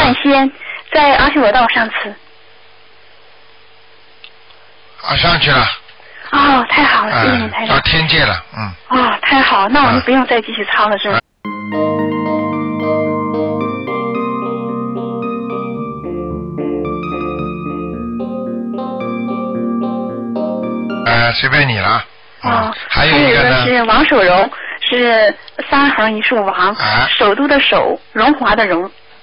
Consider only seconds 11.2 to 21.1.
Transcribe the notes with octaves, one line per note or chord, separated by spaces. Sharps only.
G#2 C6
D#3 A#3 D#4 A#5
G#2 A#5
C6
D#3 A#3 D#4 C6
C6
G#2 D6
D#3 A#3 D#4 C6
G#2
D#3 A#3 D#4
C3 D6
G3 A#3 C6
C3 D#6
G3 A#3
C3
G3 A#3
C3 D#6
G3 A#3 D6
D2
D3 F3
D2
D3 F3
D2 D6
D#6
D3 F3
D#6
D2 D#6
D3 F3
A#2
G3 C4
A#2
G3 C4
A#2 D6
G3 C4
A#2
G3 C4
A#2
G3 C4 D#4
A#2 D6
G3 F6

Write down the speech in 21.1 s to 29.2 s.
呃，随便你了。哦。还有一个呢。是王守荣，是三横一竖王，首都的首，荣华的荣。